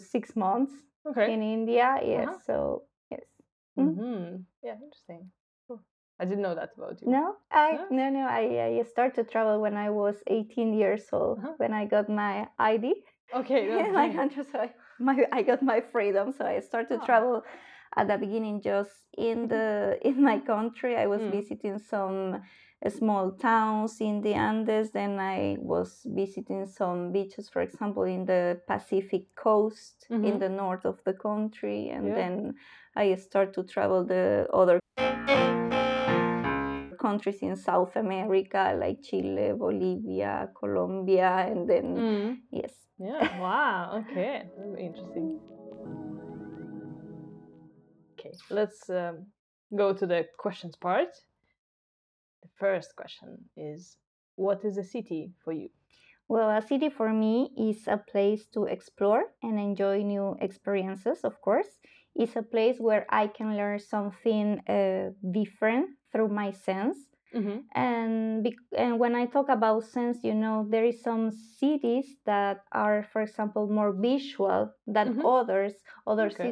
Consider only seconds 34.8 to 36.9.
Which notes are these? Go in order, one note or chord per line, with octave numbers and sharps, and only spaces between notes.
A#1 C4
C#4
A#2 F3 A#3 C4
A#1 C4
A#2 F3 A#3
C#2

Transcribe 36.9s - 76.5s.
countries in South America like Chile, Bolivia, Colombia, and then Mm. yes. Yeah. Wow. Okay. Interesting. Okay. Let's um, go to the questions part. The first question is, what is a city for you? Well, a city for me is a place to explore and enjoy new experiences, of course. It's a place where I can learn something uh, different through my sense. Mm-hmm. And, bec and when I talk about sense, you know, there is some cities that are, for example, more visual than Mhm. others. Other Okay.